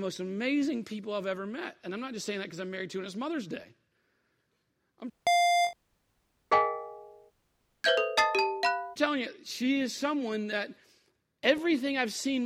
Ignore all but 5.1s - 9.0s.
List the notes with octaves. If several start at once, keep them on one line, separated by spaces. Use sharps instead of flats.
F5
G#4 A#4 D#5 F5 G5 G#5
B4 C5 E5 G6 G#6
A4
D#5 A5 D#6 A6 C7
G4 A5
F5 B5 F#6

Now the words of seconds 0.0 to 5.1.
most amazing people I've ever met. And I'm not just saying that because I'm married to her and it's Mother's Day. I'm